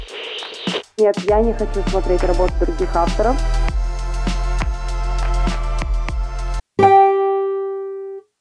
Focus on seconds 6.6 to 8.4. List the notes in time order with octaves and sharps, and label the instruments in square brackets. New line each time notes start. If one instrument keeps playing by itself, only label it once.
[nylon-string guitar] G4 G5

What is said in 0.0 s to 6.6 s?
Нет, я не хочу смотреть работу других авторов.